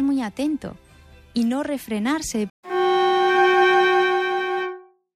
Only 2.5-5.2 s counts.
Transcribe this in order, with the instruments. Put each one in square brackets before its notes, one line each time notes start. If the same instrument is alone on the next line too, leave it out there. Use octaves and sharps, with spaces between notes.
[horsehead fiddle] F#4 G5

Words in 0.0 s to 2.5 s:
muy atento y no refrenarse,